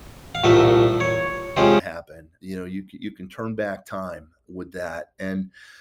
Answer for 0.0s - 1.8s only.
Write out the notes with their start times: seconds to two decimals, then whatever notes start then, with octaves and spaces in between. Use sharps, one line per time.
0.35 F5
0.44 C2 A#2 F3 A3 E5
1.00 C#5
1.57 C3 F3 G#3 C#4 C5